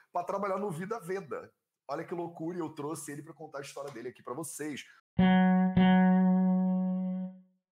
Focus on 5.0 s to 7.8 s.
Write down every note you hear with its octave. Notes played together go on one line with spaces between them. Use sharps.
F#3
F#3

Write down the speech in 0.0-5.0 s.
para trabalhar no Vida Veda. Olha que loucura, e eu trouxe ele para contar a história dele aqui para vocês.